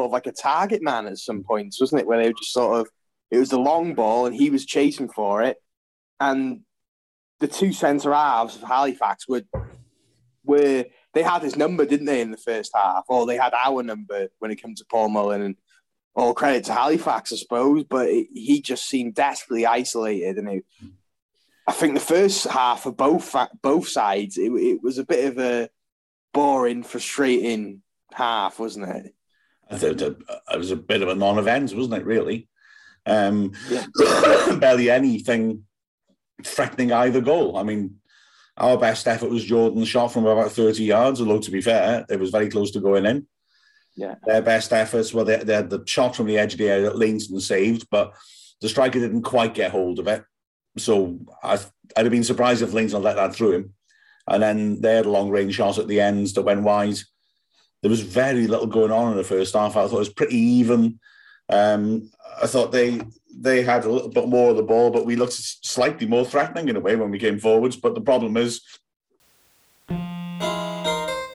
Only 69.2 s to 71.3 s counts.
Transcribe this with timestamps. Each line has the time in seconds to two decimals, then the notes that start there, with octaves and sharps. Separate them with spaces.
69.90 F3
70.41 G#3 E4 F4
70.85 D#4 A#4 C6
71.08 C5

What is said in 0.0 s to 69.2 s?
of like a target man at some points, wasn't it? Where they were just sort of it was the long ball, and he was chasing for it, and the two centre halves of Halifax were were they had his number, didn't they, in the first half, or they had our number when it comes to Paul Mullin, and all credit to Halifax, I suppose, but it, he just seemed desperately isolated, and it, I think the first half of both both sides, it, it was a bit of a boring, frustrating half, wasn't it? it was a bit of a non-event, wasn't it? Really, um, yeah. barely anything threatening either goal. I mean, our best effort was Jordan's shot from about thirty yards. Although to be fair, it was very close to going in. Yeah, their best efforts were they, they had the shot from the edge of the area that Lainton saved, but the striker didn't quite get hold of it. So I, would have been surprised if Lainton let that through him. And then they had a long range shot at the ends that went wide. There was very little going on in the first half. I thought it was pretty even. Um, I thought they they had a little bit more of the ball, but we looked slightly more threatening in a way when we came forwards. But the problem is,